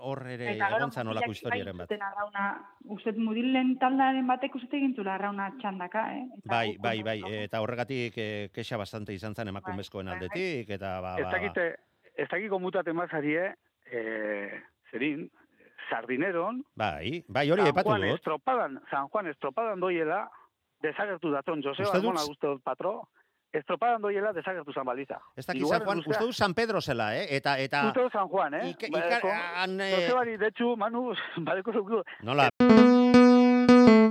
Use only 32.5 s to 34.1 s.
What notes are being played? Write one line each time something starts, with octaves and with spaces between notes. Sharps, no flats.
B3
A3
B3
B3
B3
A3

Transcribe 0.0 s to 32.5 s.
hor ere Eta egon zan olako historiaren bat. bai zuten arrauna, uste dut mudilen taldaren batek uste egin zula arrauna txandaka, eh? Eta Bai, guk bai, bai, eta horregatik eh, kexa bastante izan zen emakumezkoen Bai, bai, aldetik, eta ba, ez ba, dakite, ez dakiko mutaten mazarie, eh, zerin, sardineron, bai, bai, hori San epatu Juan dut. estropadan, San Juan estropadan doiela, desagertu daton Joseba dut- Almona uste dut patro, estropada ondoiela desagertu zan baliza. Ez dakit San Juan, uste du San Pedro zela, eh? Eta, eta... Uste du San Juan, eh? Ike- Ba, ikar- han, eh, Josebari, de hecho, Manu, badeko zuku. Nola,